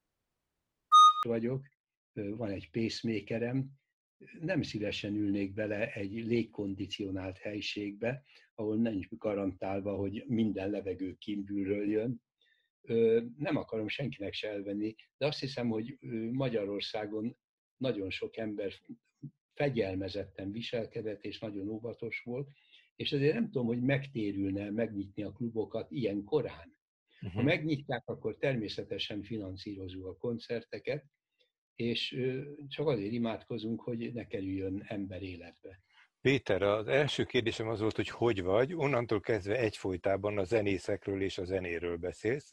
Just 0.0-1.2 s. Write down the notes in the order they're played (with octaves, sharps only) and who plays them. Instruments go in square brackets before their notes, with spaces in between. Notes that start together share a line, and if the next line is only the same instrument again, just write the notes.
[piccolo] D#6